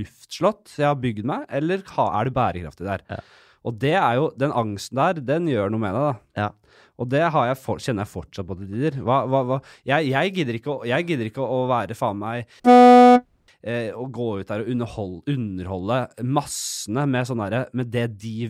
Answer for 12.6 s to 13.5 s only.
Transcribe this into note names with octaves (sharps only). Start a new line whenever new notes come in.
B3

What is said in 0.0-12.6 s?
luftslott jeg har bygd meg, eller er det bærekraftig der? Ja. Og det er jo Den angsten der, den gjør noe med deg, da. Ja. Og det har jeg for, kjenner jeg fortsatt på til tider. Jeg, jeg, gidder ikke å, jeg gidder ikke å være faen meg